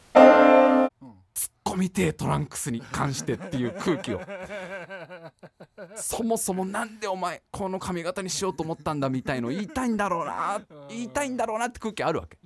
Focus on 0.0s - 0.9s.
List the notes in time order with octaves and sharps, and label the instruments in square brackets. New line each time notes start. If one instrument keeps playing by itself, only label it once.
[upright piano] C4 D4 A4 D#5 F5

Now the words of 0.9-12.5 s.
うん。突っ込みてえトランクスに関してっていう空気を。そもそもなんでお前この髪型にしようと思ったんだみたいの言いたいんだろうな、言いたいんだろうなって空気あるわけ。